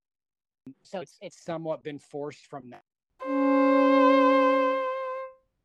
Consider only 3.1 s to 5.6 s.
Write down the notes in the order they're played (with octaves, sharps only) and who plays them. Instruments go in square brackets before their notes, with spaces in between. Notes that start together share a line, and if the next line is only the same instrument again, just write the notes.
[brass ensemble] C#4 [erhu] C5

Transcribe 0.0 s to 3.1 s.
so it's it's somewhat been forced from that